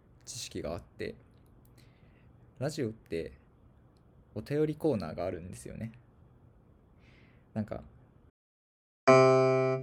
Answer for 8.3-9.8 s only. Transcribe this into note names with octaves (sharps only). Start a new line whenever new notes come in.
C3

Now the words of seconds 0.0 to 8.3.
知識があってラジオってお便りコーナーがあるんですよねなんか